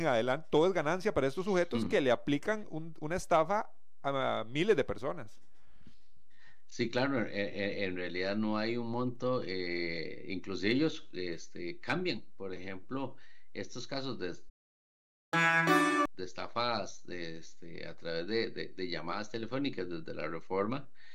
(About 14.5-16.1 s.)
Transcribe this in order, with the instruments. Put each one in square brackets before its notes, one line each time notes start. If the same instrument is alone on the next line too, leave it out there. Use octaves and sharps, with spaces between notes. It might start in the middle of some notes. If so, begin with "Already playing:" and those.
[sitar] E3
[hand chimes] D4 D#4 F4 [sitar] F#4 [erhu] D5